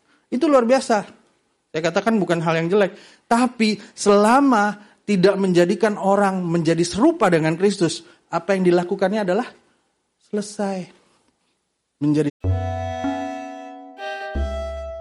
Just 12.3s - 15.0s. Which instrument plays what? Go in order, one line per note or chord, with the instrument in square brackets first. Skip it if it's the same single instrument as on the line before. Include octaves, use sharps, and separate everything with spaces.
[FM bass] F#2 [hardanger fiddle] B3 E5
[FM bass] C#4
[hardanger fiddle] G4 D#5
[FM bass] C#2 [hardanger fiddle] E5